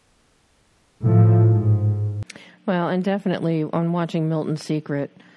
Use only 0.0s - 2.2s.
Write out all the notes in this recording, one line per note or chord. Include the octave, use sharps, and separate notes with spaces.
A2 F3
G#2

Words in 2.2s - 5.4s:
Well, and definitely on watching Milton's Secret,